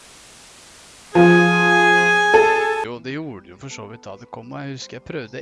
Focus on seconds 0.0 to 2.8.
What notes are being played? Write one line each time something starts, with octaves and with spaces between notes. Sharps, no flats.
F3 G#4 G#5
A4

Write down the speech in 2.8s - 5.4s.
jo det gjorde jo for så vidt da det kom. Og jeg husker jeg prøvde